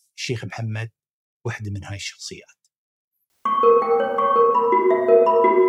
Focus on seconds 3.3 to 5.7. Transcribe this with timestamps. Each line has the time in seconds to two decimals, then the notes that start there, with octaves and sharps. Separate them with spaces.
3.45 C#6
3.63 A#4
3.82 G5
4.00 C#5
4.18 C#6
4.36 A#4
4.55 B5
4.72 F#4
4.90 E5
5.08 A#4
5.26 B5
5.44 F#4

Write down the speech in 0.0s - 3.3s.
الشيخ محمد واحدة من هاي الشخصيات.